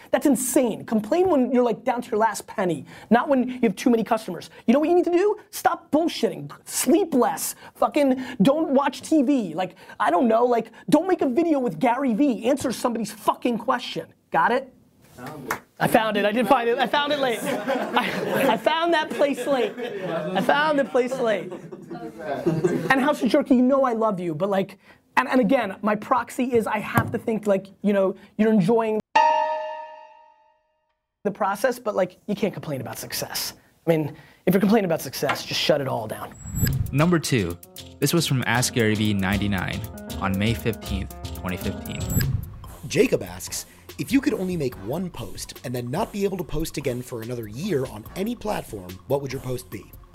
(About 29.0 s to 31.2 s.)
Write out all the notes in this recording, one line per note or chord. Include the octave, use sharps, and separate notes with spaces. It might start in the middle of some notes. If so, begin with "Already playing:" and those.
D#5 A5 A#5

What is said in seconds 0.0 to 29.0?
That's insane. Complain when you're like down to your last penny, not when you have too many customers. You know what you need to do? Stop bullshitting. Sleep less. Fucking don't watch TV. Like, I don't know, like, don't make a video with Gary Vee. Answer somebody's fucking question. Got it? I found it. I did find it. I found it late. I, I found that place late. I found the place late. And House of Jerky, you know I love you, but like, and, and again, my proxy is I have to think like, you know, you're enjoying